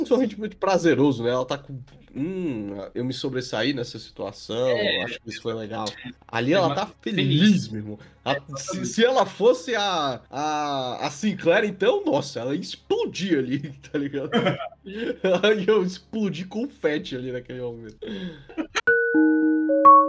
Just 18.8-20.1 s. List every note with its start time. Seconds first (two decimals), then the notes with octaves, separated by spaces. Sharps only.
18.87 A#4 F#6
19.14 D#4
19.42 D#4
19.69 C#5
19.85 C#6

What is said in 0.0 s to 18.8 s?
Um sorriso muito prazeroso, né? Ela tá com. Hum, eu me sobressaí nessa situação, É. acho que isso foi legal. Ali ela É, tá mas feliz, feliz. meu irmão. Ela- se, se ela fosse a, a, a Sinclair, então, nossa, ela ia explodir ali, tá ligado? ela ia explodir confete ali naquele momento.